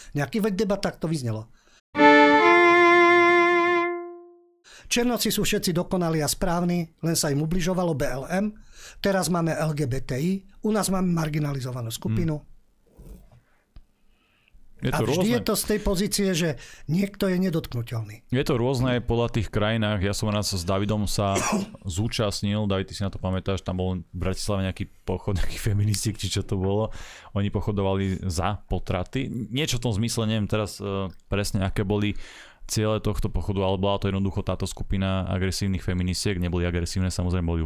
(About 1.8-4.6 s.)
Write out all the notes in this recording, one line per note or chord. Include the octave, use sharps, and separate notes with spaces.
D4 A4
F4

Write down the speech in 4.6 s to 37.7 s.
Černoci sú všetci dokonali a správni, len sa im ubližovalo BLM. Teraz máme LGBTI, u nás máme marginalizovanú skupinu. Hmm. Je to a vždy rôzne. je to z tej pozície, že niekto je nedotknutelný. Je to rôzne podľa tých krajinách. Ja som raz s Davidom sa zúčastnil, David, ty si na to pamätáš, tam bol v Bratislave nejaký pochod, nejaký feministik, či čo to bolo. Oni pochodovali za potraty. Niečo v tom zmysle, neviem teraz uh, presne, aké boli ciele tohto pochodu, ale bola to jednoducho táto skupina agresívnych feministiek, neboli agresívne, samozrejme boli